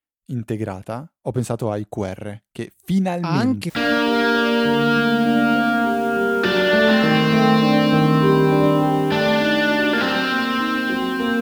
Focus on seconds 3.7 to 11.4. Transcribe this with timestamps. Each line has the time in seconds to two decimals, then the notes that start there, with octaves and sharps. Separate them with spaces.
3.76 A#3 D4
4.05 G4
4.35 D5
4.65 D3
4.95 A3
5.25 D4
5.55 C4
5.84 G4
6.14 G3
6.43 F#3 D4
6.73 A3
6.88 C4
7.03 D#3
7.33 A3
7.62 D4
7.93 D#3
8.21 G3
8.52 D4
8.82 G4
9.11 A3 D4
9.40 D#4
9.70 F#4
9.93 A#3
10.01 F#3 C4
10.31 A#3
10.59 D#4
10.90 F#3
11.20 A#3